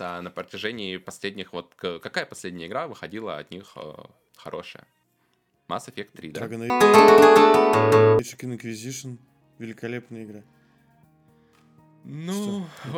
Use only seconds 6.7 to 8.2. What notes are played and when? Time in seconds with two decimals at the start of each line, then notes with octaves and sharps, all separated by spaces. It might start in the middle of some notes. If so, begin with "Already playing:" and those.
Already playing: B3 F#4
6.80 G#3 G#4
6.94 A3 D4 A4
7.08 F#4
7.18 D4 G#4
7.35 A3 D4 A4
7.54 B3
7.73 A2
7.92 A2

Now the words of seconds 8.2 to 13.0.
Age Inquisition. Великолепная игра. Ну, что?